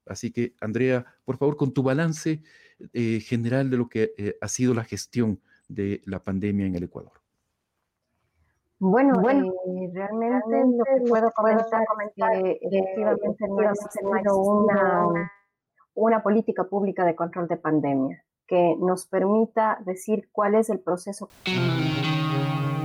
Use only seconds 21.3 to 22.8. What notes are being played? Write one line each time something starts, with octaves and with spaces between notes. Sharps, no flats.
F#3
C3 F3
E3
D#3
C#3
D#3
C#3